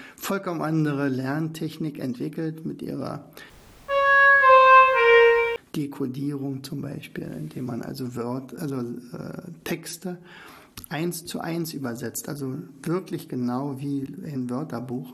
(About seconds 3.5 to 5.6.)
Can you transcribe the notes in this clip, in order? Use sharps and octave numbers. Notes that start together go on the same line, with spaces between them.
C#5
C5
A#4